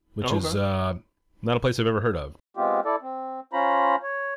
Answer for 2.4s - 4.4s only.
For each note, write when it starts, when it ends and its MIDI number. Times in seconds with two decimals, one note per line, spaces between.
2.57 2.80 56
2.57 2.80 59
2.57 2.80 60
2.57 2.80 65
2.57 2.80 67
2.85 2.96 64
2.85 2.96 69
2.85 2.96 74
3.02 3.40 60
3.53 3.96 61
3.53 3.96 65
3.53 3.96 72
3.53 3.96 82
3.53 3.96 83
4.03 4.34 73